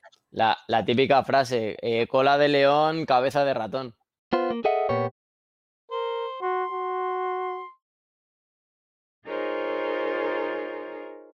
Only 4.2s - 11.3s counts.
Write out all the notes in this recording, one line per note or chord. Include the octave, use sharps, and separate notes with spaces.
B3 F4 C5
A#3
G#4 A4 D#5 E5 F#5
A#2 A#3 B3 G4 C#5
A#4 C5
F#4 C6
F#4
D#4 F4 G#4 A#4 C5 C#5